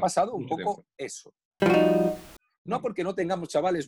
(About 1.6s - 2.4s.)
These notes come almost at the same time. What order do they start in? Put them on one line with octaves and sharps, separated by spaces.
G3 F3 F#4 D#4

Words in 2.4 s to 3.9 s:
No porque no tengamos chavales